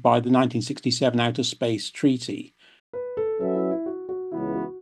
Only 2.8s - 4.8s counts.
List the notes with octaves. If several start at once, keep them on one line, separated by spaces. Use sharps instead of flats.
B4
A4
F#3 C#4 F#4 A4 B4 E5
E4
E4
F#4
F#4
C#2 C#3 E3 B3 E4
F#4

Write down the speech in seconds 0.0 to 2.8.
by the 1967 Outer Space Treaty,